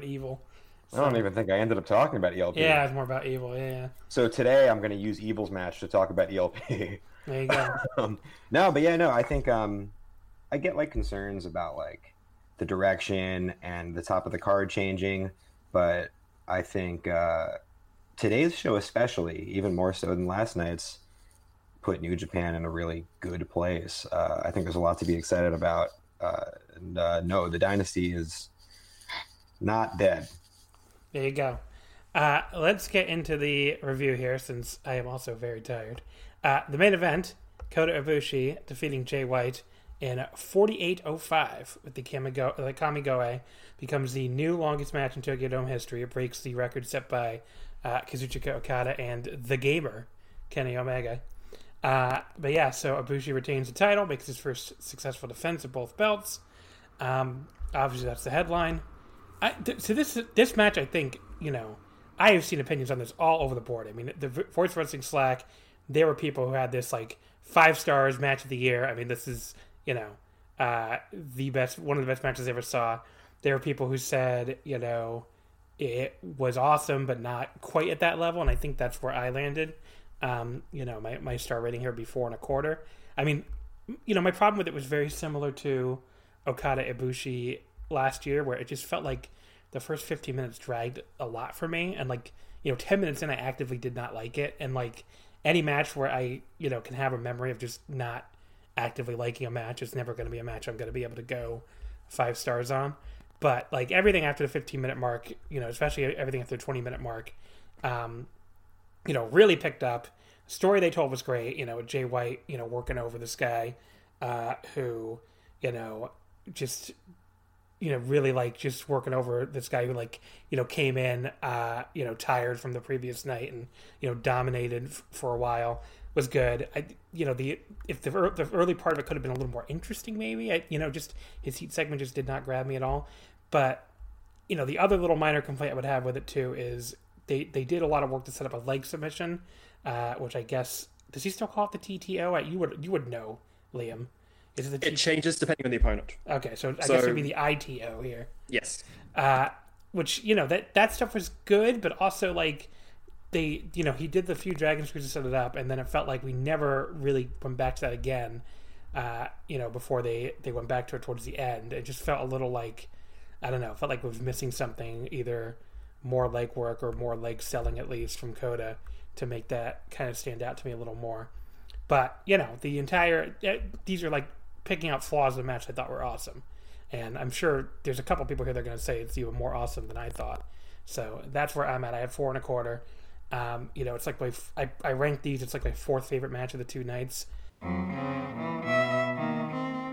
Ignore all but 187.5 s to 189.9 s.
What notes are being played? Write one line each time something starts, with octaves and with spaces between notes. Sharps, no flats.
F2 F#3
C#3 C4
A#2 E3
B2 E5
D#3 A#3
C4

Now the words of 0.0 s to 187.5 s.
evil. I don't even think I ended up talking about ELP. Yeah, it's more about evil. Yeah, yeah. So today I'm going to use Evil's match to talk about ELP. there you go. um, no, but yeah, no, I think um, I get like concerns about like the direction and the top of the card changing, but I think uh, today's show, especially, even more so than last night's, put New Japan in a really good place. Uh, I think there's a lot to be excited about. Uh, and uh, no, the dynasty is not dead. There you go. Uh, let's get into the review here, since I am also very tired. Uh, the main event: Kota Ibushi defeating Jay White in 48:05 with the Kamigo- the Kamigoe becomes the new longest match in Tokyo Dome history. It breaks the record set by uh, Kazuchika Okada and the Gamer Kenny Omega. Uh, but yeah, so Ibushi retains the title, makes his first successful defense of both belts. Um, obviously, that's the headline. I, th- so this this match, I think you know, I have seen opinions on this all over the board. I mean, the Voice Wrestling Slack there were people who had this like five stars match of the year. I mean, this is you know uh, the best, one of the best matches I ever saw. There were people who said, you know, it was awesome, but not quite at that level, and I think that's where I landed. Um, you know, my, my star rating here would be four and a quarter. I mean, you know, my problem with it was very similar to Okada Ibushi last year, where it just felt like the first 15 minutes dragged a lot for me, and like, you know, 10 minutes in, I actively did not like it, and like any match where I, you know, can have a memory of just not actively liking a match, it's never going to be a match I'm going to be able to go five stars on. But like everything after the 15 minute mark, you know, especially everything after the 20 minute mark, um, you know, really picked up. The story they told was great. You know, Jay White, you know, working over this guy uh, who, you know, just you know really like just working over this guy who like you know came in uh you know tired from the previous night and you know dominated f- for a while was good i you know the if the, the early part of it could have been a little more interesting maybe I, you know just his heat segment just did not grab me at all but you know the other little minor complaint i would have with it too is they they did a lot of work to set up a leg submission uh which i guess does he still call it the tto you would you would know liam is it the It changes depending on the opponent. Okay, so I So- guess it'd be the ITO here. Yes. Uh, which you know that that stuff was good, but also like they, you know, he did the few dragon screws to set it up, and then it felt like we never really went back to that again. Uh, you know, before they they went back to it towards the end, it just felt a little like I don't know, felt like it was missing something, either more leg work or more leg selling at least from Kota to make that kind of stand out to me a little more. But you know, the entire eh, these are like picking out flaws of the match I thought were awesome, and I'm sure there's a couple people here that are going to say it's even more awesome than I thought. So that's where I'm at. I have four and a quarter. Um, you know, it's like my I rank these. It's like my fourth favorite match of the two nights,